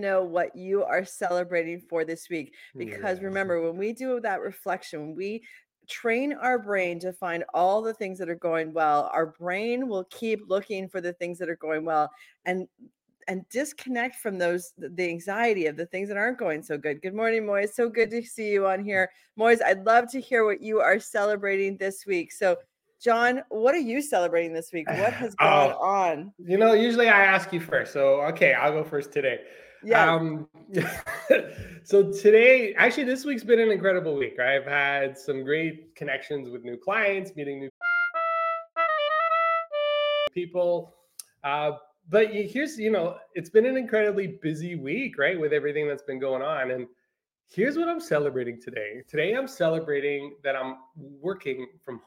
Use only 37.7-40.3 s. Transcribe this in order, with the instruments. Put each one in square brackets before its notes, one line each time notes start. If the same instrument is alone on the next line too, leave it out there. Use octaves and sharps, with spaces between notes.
[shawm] F5
E5
E5
D#5
D5
D#5
E5
E5
D5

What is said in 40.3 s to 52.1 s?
people. Uh, but here's, you know, it's been an incredibly busy week, right, with everything that's been going on. And here's what I'm celebrating today. Today, I'm celebrating that I'm working from